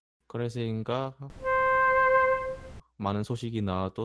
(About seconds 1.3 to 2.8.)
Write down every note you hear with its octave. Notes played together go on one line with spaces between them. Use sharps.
C5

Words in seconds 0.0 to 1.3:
그래서인가